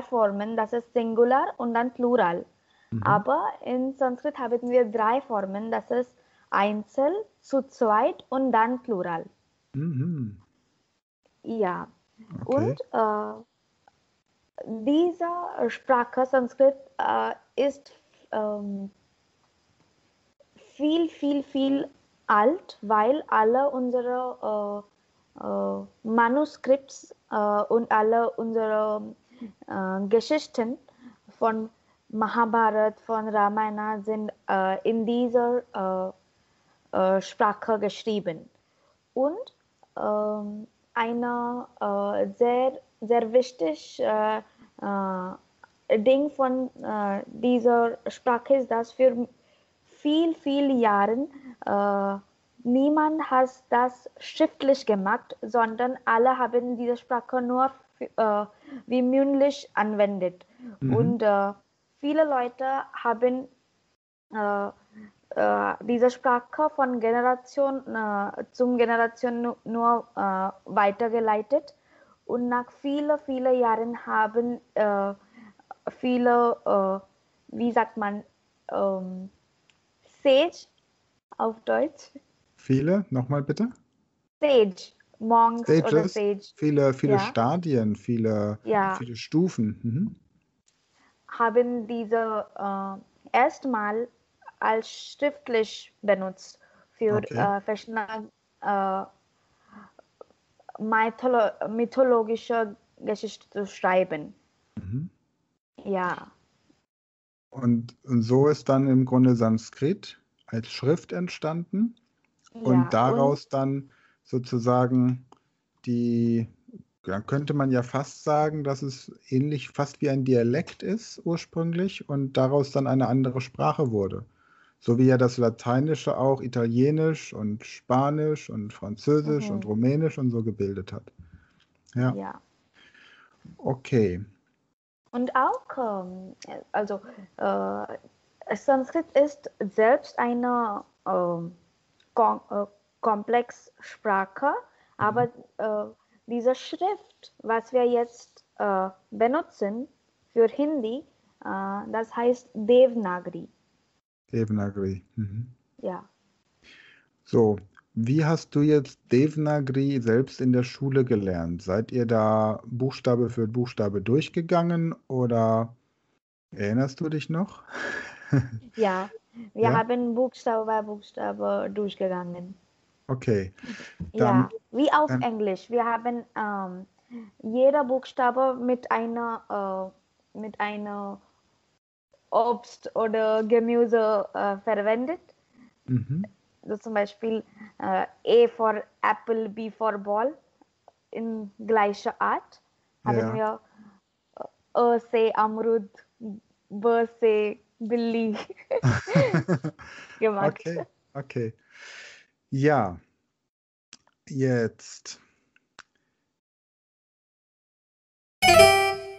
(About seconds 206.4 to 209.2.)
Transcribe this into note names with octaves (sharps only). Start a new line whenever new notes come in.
F#5
F4
E5
G4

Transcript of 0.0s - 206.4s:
Formen, das ist Singular und dann Plural. Mhm. Aber in Sanskrit haben wir drei Formen, das ist Einzel, zu zweit und dann Plural. Mhm. Ja. Okay. Und äh, diese Sprache Sanskrit äh, ist ähm, viel, viel, viel alt, weil alle unsere äh, äh, Manuskripts äh, und alle unsere äh, Geschichten von Mahabharat von Ramayana sind äh, in dieser Sprache geschrieben. Und ähm, eine sehr, sehr wichtig äh, Ding von dieser Sprache ist, dass für viel, viele Jahre niemand hat das schriftlich gemacht, sondern alle haben diese Sprache nur wie mündlich anwendet. Mhm. Und viele Leute haben äh, äh, diese Sprache von Generation äh, zum Generation nur äh, weitergeleitet und nach vielen, vielen Jahren haben äh, viele, äh, wie sagt man, ähm, Sage auf Deutsch. Viele, nochmal bitte? Sage, Monks Stages, oder Sage. Viele, viele ja. Stadien, viele, ja. viele Stufen. Mhm haben diese äh, erstmal als schriftlich benutzt für okay. äh, verschiedene äh, Mytholo mythologische Geschichte zu schreiben. Mhm. Ja. Und, und so ist dann im Grunde Sanskrit als Schrift entstanden und ja, daraus und dann sozusagen die dann könnte man ja fast sagen, dass es ähnlich fast wie ein Dialekt ist ursprünglich und daraus dann eine andere Sprache wurde. So wie ja das Lateinische auch Italienisch und Spanisch und Französisch mhm. und Rumänisch und so gebildet hat. Ja. ja. Okay. Und auch, ähm, also äh, Sanskrit ist selbst eine äh, kom äh, Komplexsprache, aber äh, diese Schrift, was wir jetzt äh, benutzen für Hindi, äh, das heißt Devnagari. Devanagari. Mhm. Ja. So, wie hast du jetzt Devanagari selbst in der Schule gelernt? Seid ihr da Buchstabe für Buchstabe durchgegangen oder erinnerst du dich noch? Ja, wir Ja? haben Buchstabe bei Buchstabe durchgegangen. Okay, Ja, dann wie auf dann- Englisch. Wir haben ähm, jeder Buchstabe mit einer äh, mit einer Obst oder Gemüse äh, verwendet. mhm. So zum Beispiel äh, A for Apple, B for Ball in gleicher Art haben Ja. wir äh, A se Amrud, B se Billy gemacht. Okay, okay. Ja, jetzt